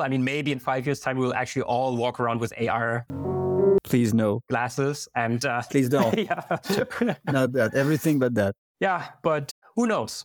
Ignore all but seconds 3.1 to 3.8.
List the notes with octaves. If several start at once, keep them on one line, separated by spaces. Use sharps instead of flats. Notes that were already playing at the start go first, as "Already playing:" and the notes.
Already playing: F#1
F#3
G3